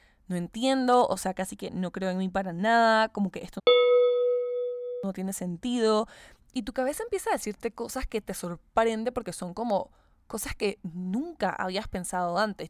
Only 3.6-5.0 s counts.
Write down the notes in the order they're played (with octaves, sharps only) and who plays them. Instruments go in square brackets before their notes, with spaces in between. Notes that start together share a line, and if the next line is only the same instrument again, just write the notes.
[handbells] B4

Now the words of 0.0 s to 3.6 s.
no entiendo, o sea, casi que no creo en mí para nada, como que esto